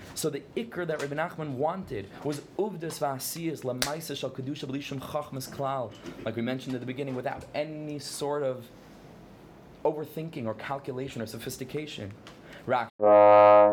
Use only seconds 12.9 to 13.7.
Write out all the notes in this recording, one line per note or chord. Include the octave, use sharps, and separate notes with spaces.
G#2